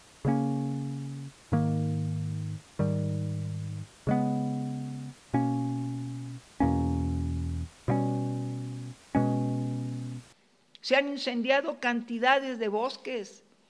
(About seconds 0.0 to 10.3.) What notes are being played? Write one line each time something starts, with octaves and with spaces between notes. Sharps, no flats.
C#3 G3 A#3 C#4
G#2 D#3 A#3
G#2 D#3 G3
C#3 G#3 B3
B2 A#3 C#4
E2 B2 A#3 C#4
B2 G3 A#3 C#4
B2 G#3 C#4